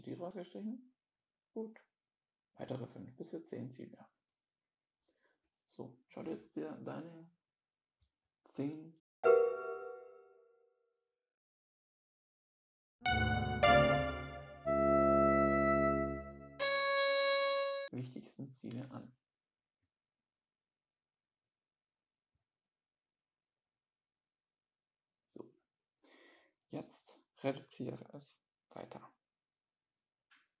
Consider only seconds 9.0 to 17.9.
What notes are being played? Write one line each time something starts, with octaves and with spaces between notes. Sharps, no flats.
G4 A#4 B4 E5 F#5
D2 G#2 B2 F#5
D2 C#3 C4 D5 F5
C#2 E5
C#5